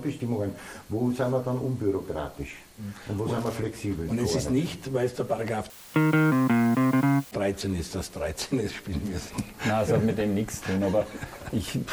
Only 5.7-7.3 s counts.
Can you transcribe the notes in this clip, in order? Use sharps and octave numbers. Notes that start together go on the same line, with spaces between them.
D#3
D#3
C3
A#2
C3
C3
C#3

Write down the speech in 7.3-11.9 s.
13 ist, dass 13 es spielen müssen. Nein, es hat mit dem nichts zu tun, aber ich